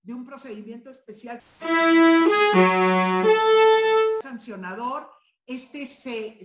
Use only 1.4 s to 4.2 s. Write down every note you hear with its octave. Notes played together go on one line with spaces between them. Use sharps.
E4
G#4
F#3
A4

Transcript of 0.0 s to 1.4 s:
de un procedimiento especial